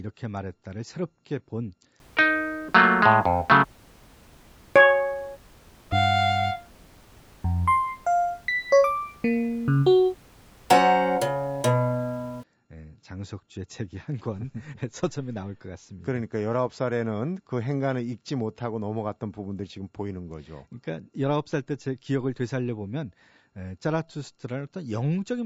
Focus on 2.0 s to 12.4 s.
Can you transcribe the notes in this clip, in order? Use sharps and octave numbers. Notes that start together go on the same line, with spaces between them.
D#4 A#4
F#3 A3 A#3 F4
A2 G#3
F2
C#3 F#3 A3
C#5
G2 F5 F#5
F2
C6
F5
B6
C#5
D6
A#3
C#3
F#4
F#3 C#4 C5 F#5 A#5
C#3
B2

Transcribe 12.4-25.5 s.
에, 장석주의 책이 한권 서점에 나올 것 같습니다. 그러니까 19살에는 그 행간을 읽지 못하고 넘어갔던 부분들이 지금 보이는 거죠. 그러니까 19살 때제 기억을 되살려 보면 짜라투스트라는 어떤 영적인